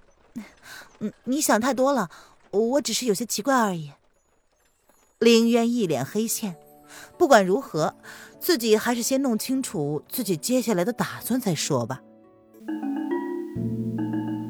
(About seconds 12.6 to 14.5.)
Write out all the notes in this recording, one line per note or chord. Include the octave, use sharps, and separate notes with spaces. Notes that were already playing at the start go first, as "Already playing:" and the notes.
Already playing: A3
D#4
C#4
D#4
F4
A#2 F3 A3
D#4
D#4
D#4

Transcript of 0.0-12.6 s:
”嗯，你想太多了，我只是有些奇怪而已。林渊一脸黑线。不管如何，自己还是先弄清楚自己接下来的打算再说吧。